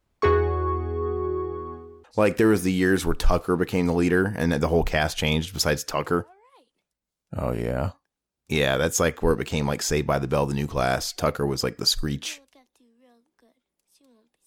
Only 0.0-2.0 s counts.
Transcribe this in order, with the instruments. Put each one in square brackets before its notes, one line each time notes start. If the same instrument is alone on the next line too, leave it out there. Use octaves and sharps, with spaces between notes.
[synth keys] E2 F#4 G#4 C#6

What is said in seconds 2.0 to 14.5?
like there was the years where Tucker became the leader, and the whole cast changed besides Tucker. Oh yeah. Yeah, that's like where it became like Saved by the Bell, the new class. Tucker was like the Screech. Look at you real good. She won't be